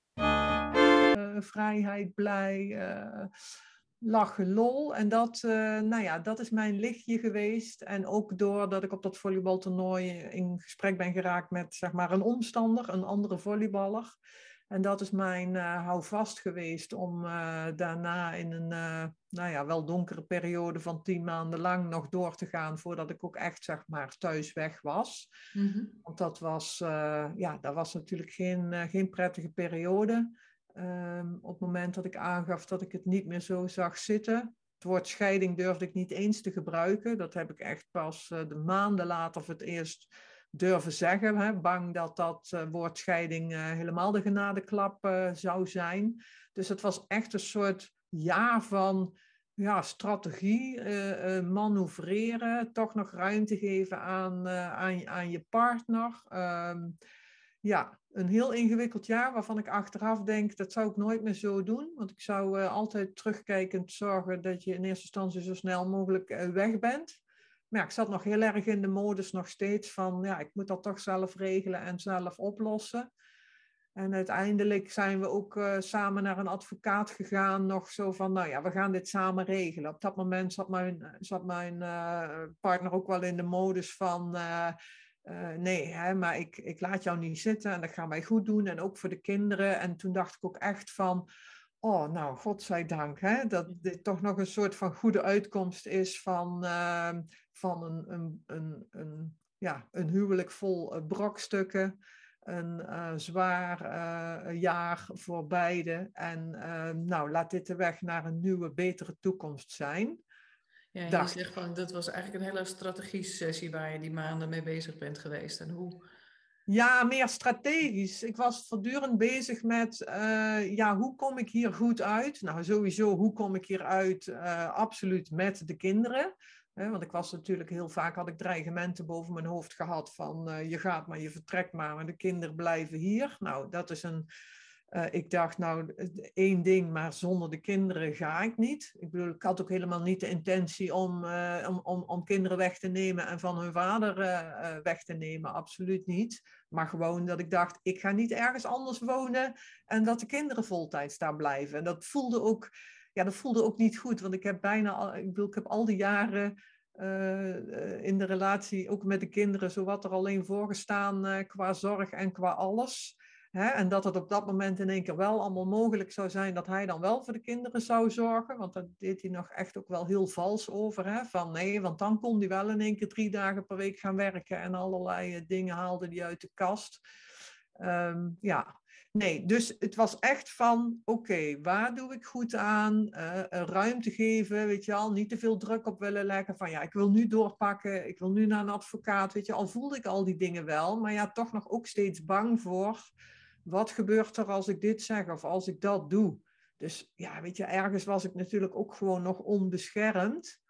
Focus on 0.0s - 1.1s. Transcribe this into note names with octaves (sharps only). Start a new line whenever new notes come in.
D2 D4 D#5 G#5
D4 F4 A4 C5 F5